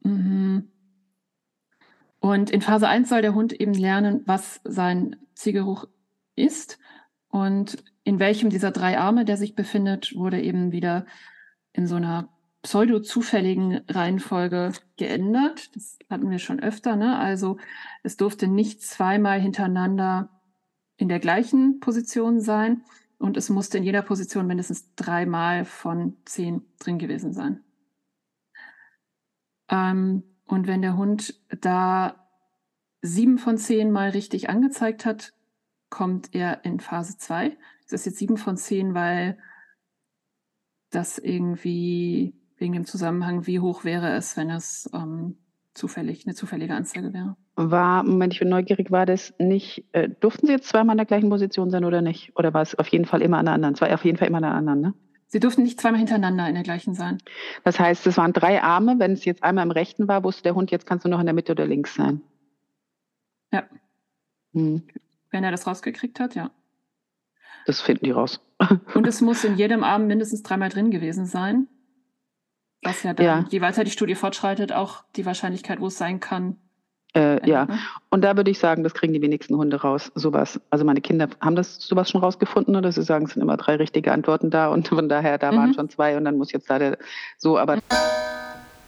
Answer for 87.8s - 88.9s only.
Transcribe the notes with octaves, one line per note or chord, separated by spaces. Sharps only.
B3 D#4 G5